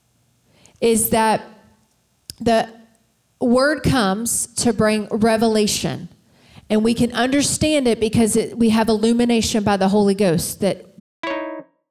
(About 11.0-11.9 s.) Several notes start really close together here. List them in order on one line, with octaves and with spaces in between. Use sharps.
E4 C#5 D#4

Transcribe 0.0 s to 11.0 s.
is that the word comes to bring revelation. And we can understand it because it, we have illumination by the Holy Ghost that